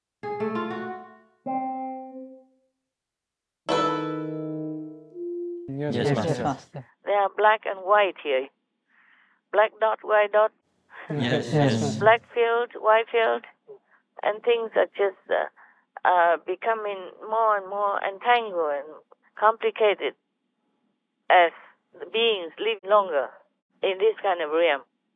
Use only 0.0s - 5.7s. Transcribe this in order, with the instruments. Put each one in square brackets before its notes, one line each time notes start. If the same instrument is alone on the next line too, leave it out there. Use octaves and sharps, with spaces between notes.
[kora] G#4
A3
F4
F#4
[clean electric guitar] C4
[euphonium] D#3 [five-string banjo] E4 A4 B4
[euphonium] F4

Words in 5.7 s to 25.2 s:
Yes, Yes, Master. Yes, Master. There are black and white here. Black dot, white dot, Yes, Yes, yes. Black field, white field, and things are just uh, uh, becoming more and more entangled and complicated as beings live longer in this kind of realm,